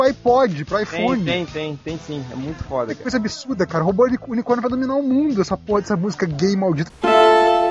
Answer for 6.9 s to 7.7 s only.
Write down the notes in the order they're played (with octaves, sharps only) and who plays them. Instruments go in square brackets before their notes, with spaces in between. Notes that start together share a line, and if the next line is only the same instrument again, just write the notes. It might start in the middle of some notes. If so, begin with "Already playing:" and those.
[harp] F4 E5 [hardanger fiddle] A4